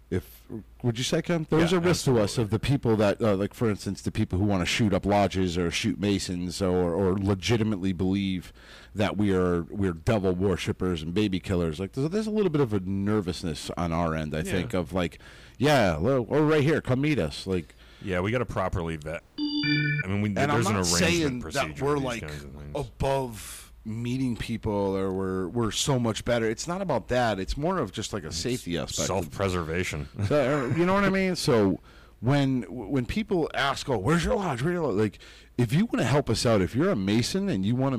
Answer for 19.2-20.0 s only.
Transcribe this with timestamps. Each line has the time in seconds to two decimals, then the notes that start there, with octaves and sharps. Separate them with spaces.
19.38 D4
19.63 D3